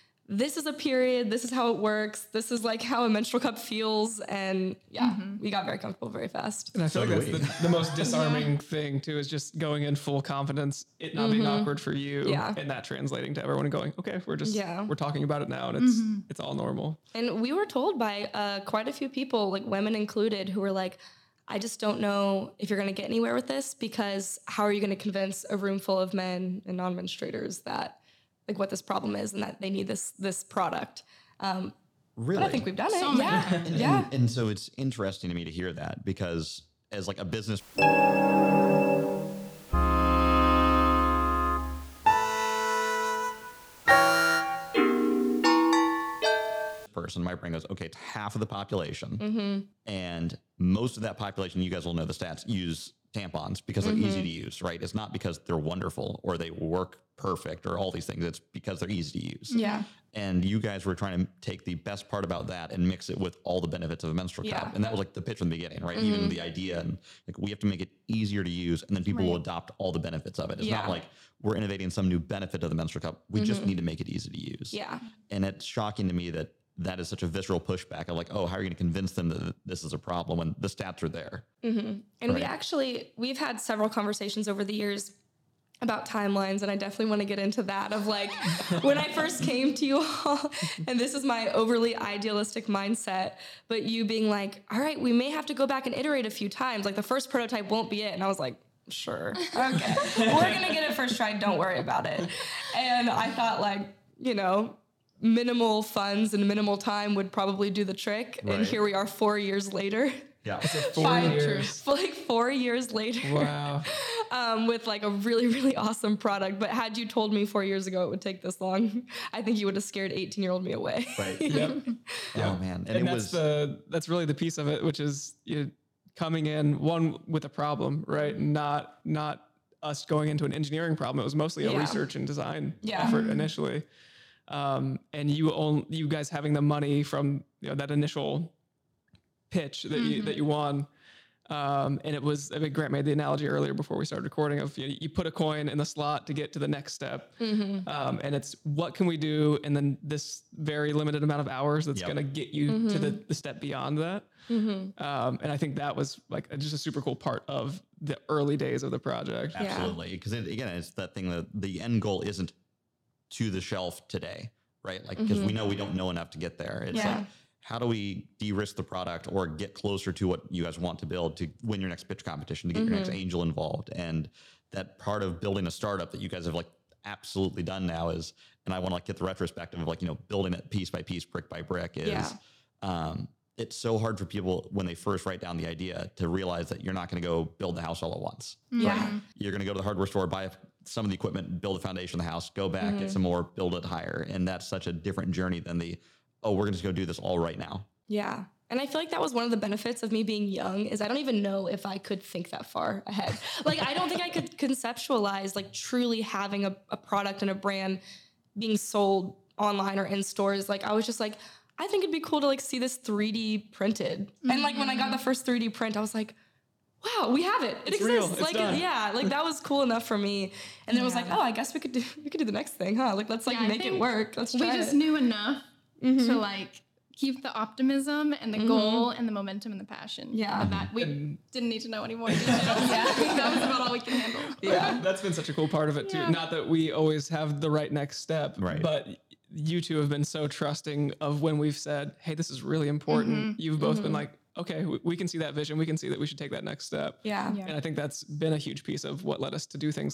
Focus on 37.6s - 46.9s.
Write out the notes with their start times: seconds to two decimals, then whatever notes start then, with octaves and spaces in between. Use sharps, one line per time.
37.78 G2 D#3 G3 C#4 G#5 E7
39.73 C#2 F3 C4 D#4 F4 G#4
42.06 A3 B4 A5
43.88 E3 C#5 G5 F6 A#6
44.74 B3 C#4 D#4 G4 G#4 A#4
45.44 E4 B4 G#5 A#5 C6 C#6
45.73 A5 C#6 A6 B6
46.22 A4 D#5 E5 A5 G6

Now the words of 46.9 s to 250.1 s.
person, my brain goes, okay, it's half of the population, mm-hmm. and most of that population, you guys will know the stats, use tampons because they're mm-hmm. easy to use, right? It's not because they're wonderful or they work perfect or all these things. It's because they're easy to use. Yeah. And you guys were trying to take the best part about that and mix it with all the benefits of a menstrual yeah. cup. And that was like the pitch from the beginning, right? Mm-hmm. Even the idea and like we have to make it easier to use and then people right. will adopt all the benefits of it. It's yeah. not like we're innovating some new benefit of the menstrual cup. We mm-hmm. just need to make it easy to use. Yeah. And it's shocking to me that that is such a visceral pushback of like, oh, how are you going to convince them that this is a problem when the stats are there? Mm-hmm. And right? we actually we've had several conversations over the years about timelines and I definitely want to get into that of like when I first came to you all and this is my overly idealistic mindset but you being like all right we may have to go back and iterate a few times like the first prototype won't be it and I was like sure okay we're going to get it first try don't worry about it and I thought like you know minimal funds and minimal time would probably do the trick Right. and here we are 4 years later Yeah. Four Five years. like 4 years later Wow. um, with like a really, really awesome product. But had you told me four years ago it would take this long, I think you would have scared 18 year old me away. Right. Yep. Oh man. And, and it that's was the that's really the piece of it, which is you know, coming in one with a problem, right? Not not us going into an engineering problem. It was mostly a Yeah. research and design Yeah. effort initially, um, and you own you guys having the money from you know that initial pitch that you that you won. Um, and it was, I mean, Grant made the analogy earlier before we started recording of you, know, you put a coin in the slot to get to the next step. Um, and it's what can we do? And then this very limited amount of hours that's Yep. going to get you to the, the step beyond that. Um, and I think that was like just a super cool part of the early days of the project. Absolutely. Because it, again, it's that thing that the end goal isn't to the shelf today, right? Like, because we know we don't know enough to get there. It's Yeah. like, how do we de-risk the product or get closer to what you guys want to build to win your next pitch competition, to get your next angel involved? And that part of building a startup that you guys have like absolutely done now is, and I want to like get the retrospective of like, you know, building it piece by piece, brick by brick is, Yeah. um, it's so hard for people when they first write down the idea to realize that you're not going to go build the house all at once. Yeah. You're going to go to the hardware store, buy some of the equipment, build a foundation of the house, go back, Mm-hmm. get some more, build it higher. And that's such a different journey than the, oh, we're going to just go do this all right now. Yeah. And I feel like that was one of the benefits of me being young is I don't even know if I could think that far ahead. like I don't think I could conceptualize like truly having a, a product and a brand being sold online or in stores. Like I was just like, I think it'd be cool to like see this 3D printed. And like when I got the mm. first 3D print, I was like, wow, we have it. It It's real. exists. It's like done. yeah, like that was cool enough for me. And then it was like, oh, I guess we could do we could do the next thing, huh? Like let's like Yeah, make it work. Let's try we just it. knew enough to mm-hmm. like keep the optimism and the mm-hmm. goal and the momentum and the passion. Yeah. Of that we didn't need to know any more details. yeah. that was about all we can handle. yeah, that's been such a cool part of it too. Yeah. Not that we always have the right next step, Right. but you two have been so trusting of when we've said, "Hey, this is really important." You've both been like, "Okay, we, we can see that vision. We can see that we should take that next step." Yeah. Yeah. and I think that's been a huge piece of what led us to do things